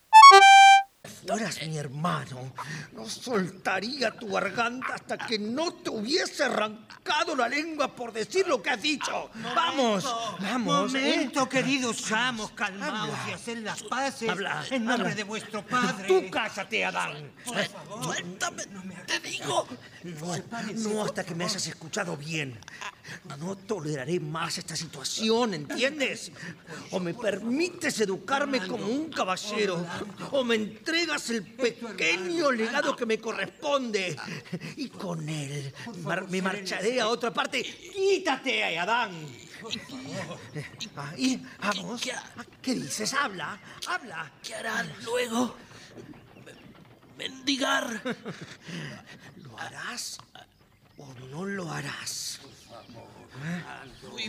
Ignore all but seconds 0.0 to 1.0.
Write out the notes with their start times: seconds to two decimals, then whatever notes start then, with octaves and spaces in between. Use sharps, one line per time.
0.14 A5
0.23 C#6
0.31 G4
0.40 G5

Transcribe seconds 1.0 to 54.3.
fueras mi hermano, no soltaría tu garganta hasta que no te hubiese arrancado la lengua por decir lo que has dicho. Vamos, vamos. ¿eh? Momento, queridos amos, calmaos Habla. y haced las paces Habla, en nombre habla. de vuestro padre. Tú cállate, Adán. Por favor. Suéltame, te digo. No, no hasta que me hayas escuchado bien. No toleraré más esta situación, ¿entiendes? O me permites educarme como un caballero, o me entregas el pequeño legado que me corresponde. Y con él me marcharé a otra parte. ¡Quítate, Adán! Ah, y vamos. ¿Qué dices? Habla, habla. ¿Qué harán luego? Mendigar. ¿Lo harás? o no lo harás. Muy